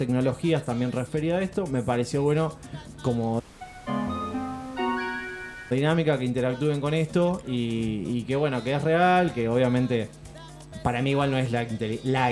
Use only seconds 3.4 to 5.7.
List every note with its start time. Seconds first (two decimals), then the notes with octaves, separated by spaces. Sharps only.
3.61 F#5
3.86 C#3 G#3 B3 D5 C6
4.07 F2 D#6
4.33 C4
4.76 B3 F#4 F#5 A#5 F#6
4.96 F#6 G#6 A#6 D7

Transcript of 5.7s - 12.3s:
dinámica que interactúen con esto y, y que bueno, que es real, que obviamente... Para mí igual no es la, la